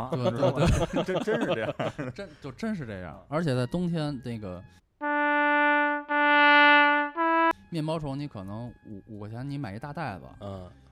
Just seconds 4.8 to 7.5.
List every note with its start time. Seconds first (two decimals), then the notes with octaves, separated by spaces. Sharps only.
5.03 D4
6.10 D4
7.18 E4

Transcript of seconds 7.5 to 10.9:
面包虫你可能五五块钱你买一大袋子，嗯，